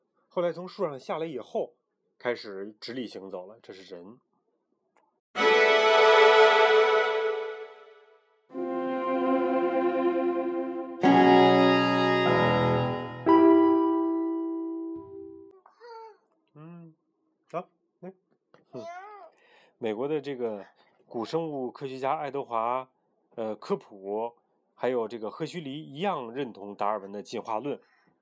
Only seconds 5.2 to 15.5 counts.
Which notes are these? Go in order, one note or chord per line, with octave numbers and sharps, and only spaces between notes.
G#4 A4 B4 D5 E5 F#5
C4 F4
B2 F#3 C#4 G#4 A#5
E1
E4 G4 B5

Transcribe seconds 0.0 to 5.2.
后来从树上下来以后，开始直立行走了。这是人。